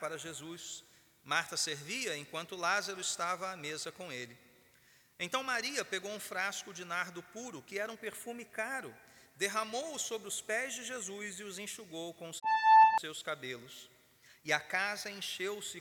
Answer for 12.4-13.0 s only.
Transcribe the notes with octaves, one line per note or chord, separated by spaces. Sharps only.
A5